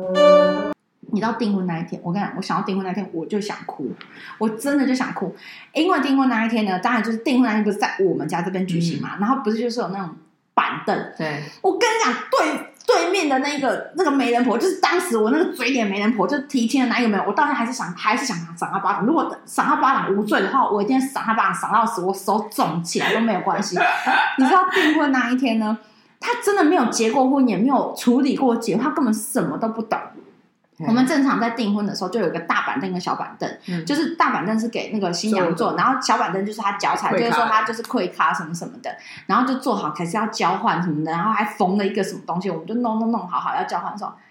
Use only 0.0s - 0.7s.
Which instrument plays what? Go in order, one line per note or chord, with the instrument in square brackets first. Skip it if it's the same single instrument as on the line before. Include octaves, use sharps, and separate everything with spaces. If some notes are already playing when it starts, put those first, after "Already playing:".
Already playing: [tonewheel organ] F#3
[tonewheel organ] D4 [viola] D5
[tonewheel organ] G#3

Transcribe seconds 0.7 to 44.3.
你到订婚那一天，我跟你讲，我想要订婚那天我就想哭，我真的就想哭，因为订婚那一天呢，当然就是订婚那天不是在我们家这边举行嘛，嗯、然后不是就是有那种板凳，对，我跟你讲，对。对面的那个那个媒人婆，就是当时我那个嘴脸媒人婆，就提亲的那一个媒人，我当时还是想还是想赏他巴掌。如果赏他巴掌无罪的话，我一定赏他巴掌赏到死，我手肿起来都没有关系。你知道订婚那一天呢，他真的没有结过婚，也没有处理过结婚，他根本什么都不懂。我们正常在订婚的时候，就有一个大板凳跟小板凳，嗯，就是大板凳是给那个新娘坐，然后小板凳就是她脚踩，就是说她就是跪咖什么什么的，然后就坐好，开始要交换什么的，然后还缝了一个什么东西，我们就弄弄弄好好要交换的时候，